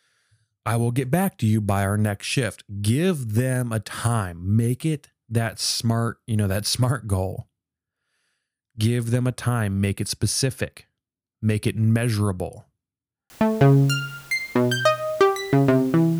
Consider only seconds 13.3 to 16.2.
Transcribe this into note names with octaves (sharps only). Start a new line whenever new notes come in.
A3
C#3
F6
C7
B2
G6
D#5
G4
B6
C#3
C3
E3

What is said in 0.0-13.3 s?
I will get back to you by our next shift. Give them a time. Make it that smart, you know, that smart goal. Give them a time. Make it specific. Make it measurable.